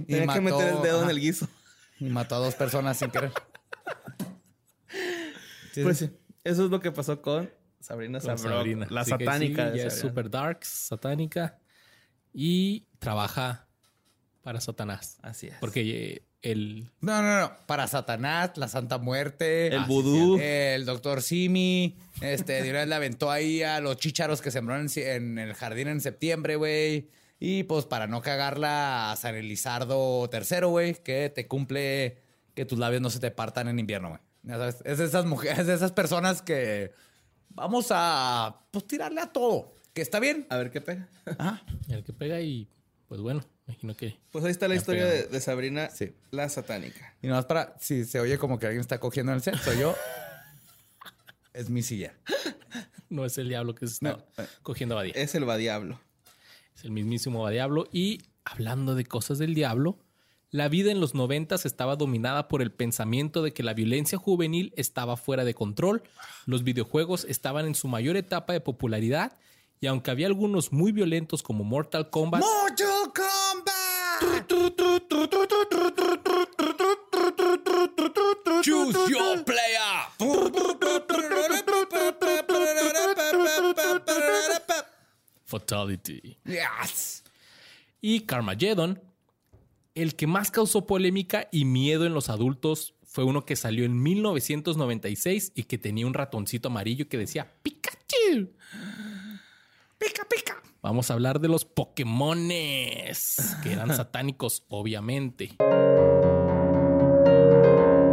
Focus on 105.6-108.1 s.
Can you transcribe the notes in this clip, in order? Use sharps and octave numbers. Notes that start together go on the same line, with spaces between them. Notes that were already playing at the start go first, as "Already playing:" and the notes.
Already playing: C#3 G#4 C5 D#5
F#3 A#4
F2
F2
C#2
C#2
C#3
F3 A#4
C#2
G#4 C5
C#2